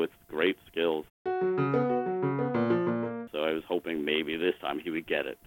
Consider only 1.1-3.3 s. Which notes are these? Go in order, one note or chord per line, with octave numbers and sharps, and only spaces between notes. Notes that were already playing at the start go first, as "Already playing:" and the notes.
F#4
F#3
C#3
B3
F#4
F#3
C#3
B3
A#2
F3
A#2
A#3